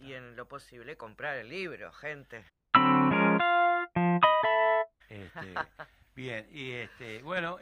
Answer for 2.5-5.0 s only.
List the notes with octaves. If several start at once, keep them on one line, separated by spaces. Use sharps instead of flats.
D3 F#3 C4 B5 E6
F3 G#3 C#4 A#4
F4 F5
F3
D#5 B5 D#6
A4 E5 B5